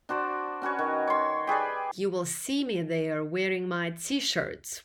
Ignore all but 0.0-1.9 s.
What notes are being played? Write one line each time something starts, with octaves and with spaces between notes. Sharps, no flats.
D4 F#4 C5 D5
C#4 F#4 B4 C#5
D#3
C#5 C6
G4 G#4 B4 D5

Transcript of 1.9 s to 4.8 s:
you will see me there wearing my t shirts